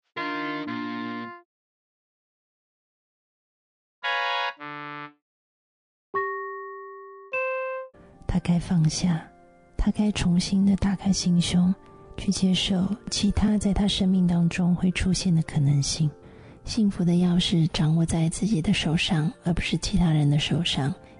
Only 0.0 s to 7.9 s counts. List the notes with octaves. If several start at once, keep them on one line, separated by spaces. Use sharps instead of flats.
D4 D#4 F4 A#4
A#2 F4
B4 C#5 F5 G#5 A#5 B5
D3
G4 C#6 A#6
C5 E7